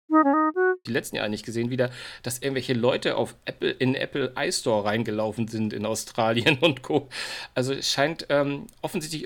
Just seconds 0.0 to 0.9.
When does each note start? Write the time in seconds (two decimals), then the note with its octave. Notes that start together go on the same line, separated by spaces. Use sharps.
0.11 D#4
0.24 C#4
0.33 D#4
0.55 F#4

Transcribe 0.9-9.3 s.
die letzten Jahre nicht gesehen, wieder, dass irgendwelche Leute auf Apple, in Apple iStore reingelaufen sind in Australien und Co. Also es scheint ähm, offensichtlich